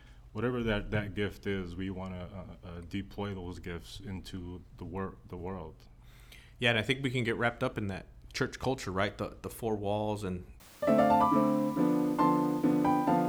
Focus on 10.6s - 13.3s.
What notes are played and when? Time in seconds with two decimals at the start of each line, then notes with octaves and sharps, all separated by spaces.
10.82 D5
10.87 D3 A3 C4 E5
10.98 D5 F5
11.10 F5 A5
11.20 B5 D6
11.31 D3 A3 C4
11.76 D3 F3 B3 D4
12.19 D3 F3 B3 D4 A5 C6
12.63 D3 F3 B3 D4
12.84 G5 B5
13.07 D3 F3 B3 D4 F5 A5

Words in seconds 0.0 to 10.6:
whatever that, that gift is. We want to uh, deploy those gifts into the wor- the world. Yeah, and I think we can get wrapped up in that church culture, right? The the four walls, and